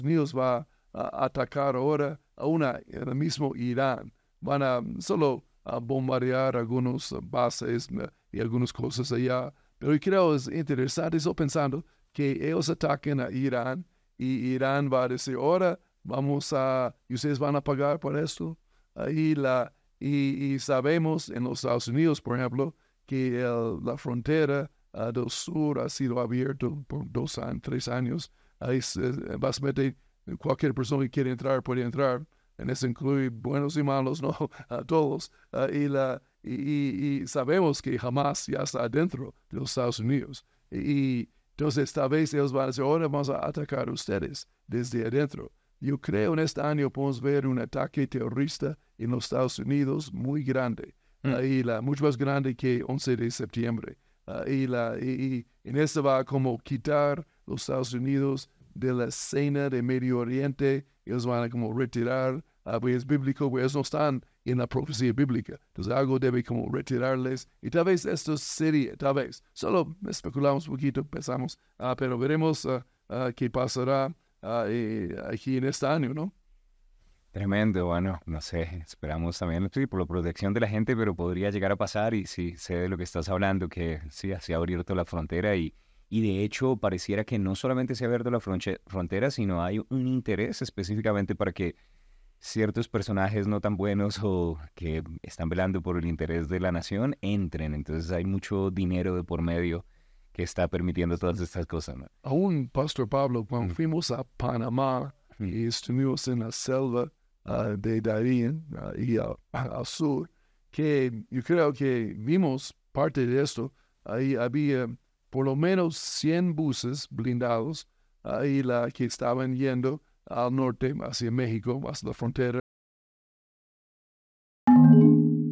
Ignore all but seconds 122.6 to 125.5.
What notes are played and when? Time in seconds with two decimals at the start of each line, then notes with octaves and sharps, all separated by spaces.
124.67 B3
124.76 D#3
124.84 A#3
124.93 G#4
125.01 D4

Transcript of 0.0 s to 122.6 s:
Unidos va a atacar ahora a una el mismo Irán van a solo a bombardear algunas bases eh, y algunas cosas allá pero yo creo es interesante estoy pensando que ellos ataquen a Irán y Irán va a decir, ahora vamos a, y ustedes van a pagar por esto. Ahí la, y, y sabemos en los Estados Unidos, por ejemplo, que el- la frontera ah, del sur ha sido abierta por dos tres años. Ahí se- básicamente cualquier persona que quiere entrar puede entrar. En eso incluye buenos y malos, ¿no? A todos. Ah, y, la, Y, y sabemos que jamás ya está dentro de los Estados Unidos. Y entonces tal vez ellos van a decir, ahora vamos a atacar a ustedes desde adentro. Yo creo en este año podemos ver un ataque terrorista en los Estados Unidos muy grande, y la, mucho más grande que 11 de septiembre. y, la, y, en esto va a como quitar los Estados Unidos de la escena de Medio Oriente, ellos van a como retirar, uh, pues es bíblico, pues no están en la profecía bíblica. Entonces algo debe como retirarles. Y tal vez esto sería, tal vez. Solo especulamos un poquito, pensamos, ah, pero veremos uh, qué pasará aquí en este año, ¿no? Tremendo, bueno, no sé, esperamos también sí, por la protección de la gente, pero podría llegar a pasar y sí, sé de lo que estás hablando, que sí, se ha abierto la frontera y, y de hecho pareciera que no solamente se ha abierto la frontera, sino hay un interés específicamente para que ciertos personajes no tan buenos o que están velando por el interés de la nación entren. Entonces hay mucho dinero de por medio que está permitiendo todas estas cosas. ¿no? Aún, Pastor Pablo, cuando fuimos a Panamá y estuvimos en la selva ah, de Darien ah, y al sur, que yo creo que vimos parte de esto. Ahí había por lo menos 100 buses blindados ahí la que estaban yendo al norte, hacia México, hacia la frontera